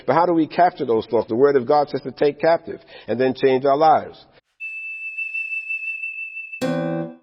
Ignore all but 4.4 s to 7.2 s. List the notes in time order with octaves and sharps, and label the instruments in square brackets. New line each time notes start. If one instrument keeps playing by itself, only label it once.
[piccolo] E7
[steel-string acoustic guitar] E2 C4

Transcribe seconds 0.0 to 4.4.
But how do we capture those thoughts? The Word of God says to take captive and then change our lives.